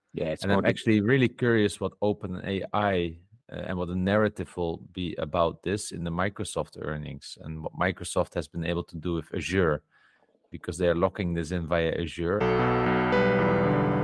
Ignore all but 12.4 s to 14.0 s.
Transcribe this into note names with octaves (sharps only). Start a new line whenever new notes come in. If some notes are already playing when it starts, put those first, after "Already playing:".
Already playing: B1 F#3 A4
B2
B1
G3 B4
E2
D3